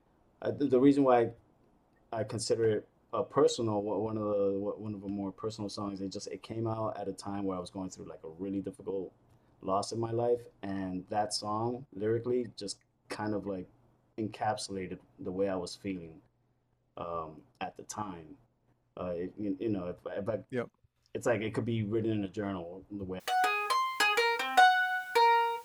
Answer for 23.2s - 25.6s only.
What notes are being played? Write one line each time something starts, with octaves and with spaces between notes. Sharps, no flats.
F#5
G#4
C6
G#4
A#4
C4
F#5
A#4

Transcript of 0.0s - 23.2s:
I, the reason why I consider it a personal one one of the one of the more personal songs. It just it came out at a time where I was going through like a really difficult loss in my life, and that song lyrically just kind of like encapsulated the way I was feeling um, at the time. Uh, it, you, you know, if, if I, Yep. it's like it could be written in a journal the way.